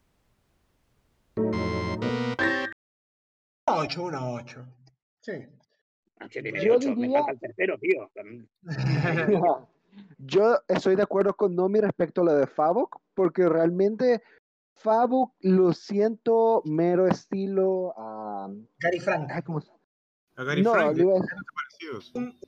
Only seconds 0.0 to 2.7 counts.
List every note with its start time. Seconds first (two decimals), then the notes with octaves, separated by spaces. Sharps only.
1.37 A2 F#3 A3 D#4
1.53 F2 C6
2.02 B2 A#3 B3
2.39 C4 G4 C#5 A5 G6 A6 A#6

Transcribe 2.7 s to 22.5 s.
Una 8, una 8. Sí. Ah, Siete y Yo medio, ocho. Me diría- falta el tercero, tío. Yo estoy de acuerdo con Nomi respecto a lo de Favok, porque realmente Favok lo siento mero estilo. ah, Gary Frank. ay, ¿cómo se- A Gary no, Frank, a-